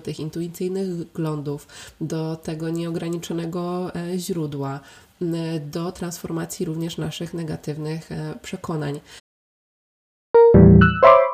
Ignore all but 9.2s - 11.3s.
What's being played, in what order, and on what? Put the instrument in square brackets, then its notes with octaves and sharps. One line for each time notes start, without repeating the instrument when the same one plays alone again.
[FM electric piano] A#4
D#2 A2 E3 G3
E6 F#6
C5 C#5 E5 B5 C6 D6